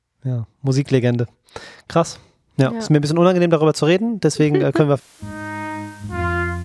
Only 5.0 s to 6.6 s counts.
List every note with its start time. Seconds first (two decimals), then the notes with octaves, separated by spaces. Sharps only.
5.21 G#2 D#4
6.04 G#2
6.12 F2 F4